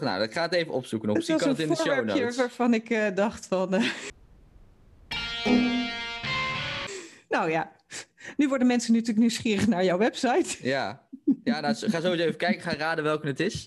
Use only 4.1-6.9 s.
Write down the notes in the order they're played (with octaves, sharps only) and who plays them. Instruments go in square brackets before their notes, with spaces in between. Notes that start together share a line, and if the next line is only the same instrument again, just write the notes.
[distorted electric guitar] A#4 F5 [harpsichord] A5
[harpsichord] G#3 B3 D#4
[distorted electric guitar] D2 C5
F#3 D4